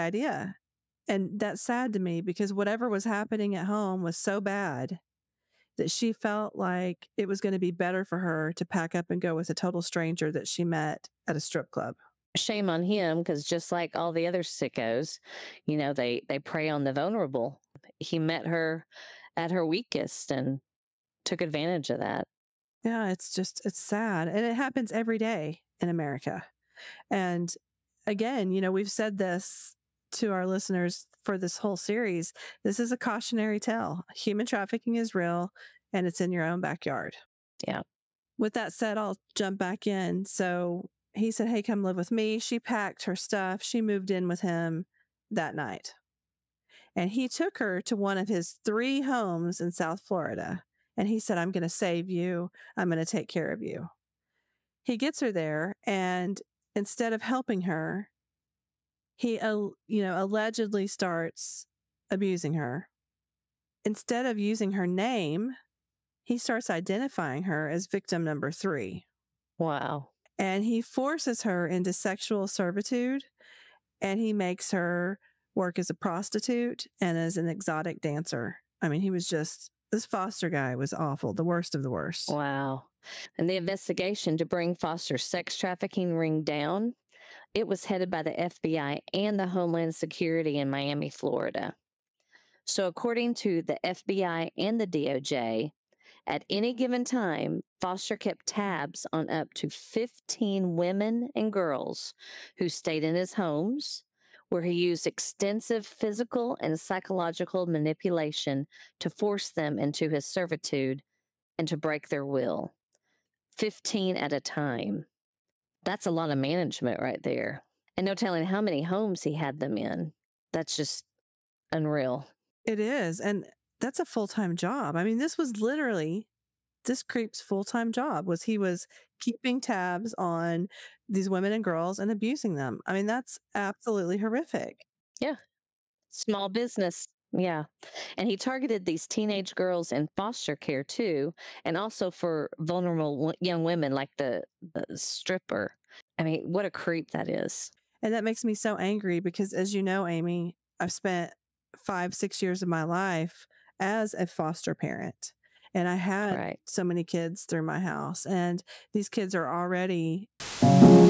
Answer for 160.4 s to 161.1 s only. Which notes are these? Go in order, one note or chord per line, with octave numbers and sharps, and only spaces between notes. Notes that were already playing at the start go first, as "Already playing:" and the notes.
C#3 F#3
F3 G#3 C#4